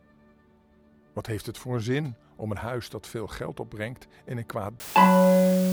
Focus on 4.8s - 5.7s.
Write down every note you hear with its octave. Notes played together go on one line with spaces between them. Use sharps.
F#3 A5 B5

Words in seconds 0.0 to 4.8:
Wat heeft het voor zin om een huis dat veel geld opbrengt in een kwaad